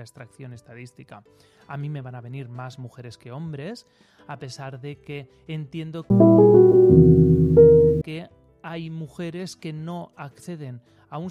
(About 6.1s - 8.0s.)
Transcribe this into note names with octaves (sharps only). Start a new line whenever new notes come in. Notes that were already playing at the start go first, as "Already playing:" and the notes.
Already playing: A#2 G3
E4
G#4
F#4
F#4
E2 C3 D#3
A#4